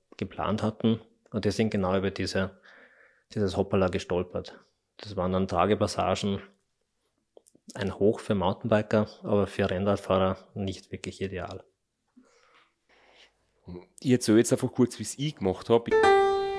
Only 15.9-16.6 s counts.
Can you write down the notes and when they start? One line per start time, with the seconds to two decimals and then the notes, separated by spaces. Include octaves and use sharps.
15.91 A4
16.03 G4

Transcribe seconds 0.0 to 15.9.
geplant hatten und die sind genau über diese, dieses Hoppala gestolpert. Das waren dann Tragepassagen, ein Hoch für Mountainbiker, aber für Rennradfahrer nicht wirklich ideal. Ich erzähle jetzt einfach kurz, wie es ich gemacht habe.